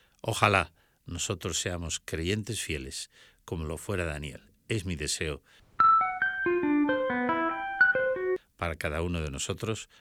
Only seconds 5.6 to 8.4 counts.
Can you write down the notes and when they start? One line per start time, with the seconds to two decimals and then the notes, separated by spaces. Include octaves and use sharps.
5.80 E6
6.01 F#5
6.22 G6
6.46 F4
6.63 D4
6.89 C5
7.10 B3
7.29 E4
7.51 G5
7.81 F#6
7.95 C5
8.16 F#4